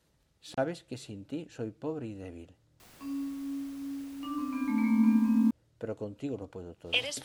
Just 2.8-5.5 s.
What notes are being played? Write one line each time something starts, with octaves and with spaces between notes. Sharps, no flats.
C#4
D4
C4
B3
A3
A#3
A3
B3
C4